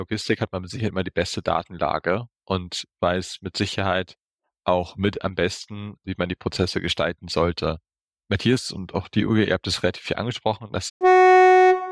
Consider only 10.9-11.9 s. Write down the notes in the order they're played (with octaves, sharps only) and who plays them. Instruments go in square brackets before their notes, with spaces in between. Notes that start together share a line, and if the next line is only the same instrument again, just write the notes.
[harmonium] F#4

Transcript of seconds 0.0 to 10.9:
Logistik hat man mit Sicherheit immer die beste Datenlage und weiß mit Sicherheit, auch mit am besten, wie man die Prozesse gestalten sollte. Matthias und auch die Uwe, ihr habt es relativ viel angesprochen, dass